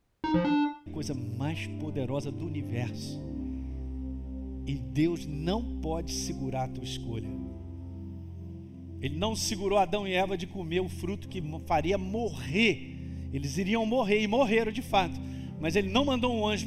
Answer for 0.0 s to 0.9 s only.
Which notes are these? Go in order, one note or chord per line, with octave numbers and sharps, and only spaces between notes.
D#4
F3
D4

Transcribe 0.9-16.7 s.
coisa mais poderosa do universo. E Deus não pode segurar a tua escolha. Ele não segurou Adão e Eva de comer o fruto que faria morrer. Eles iriam morrer e morreram de fato. Mas ele não mandou um anjo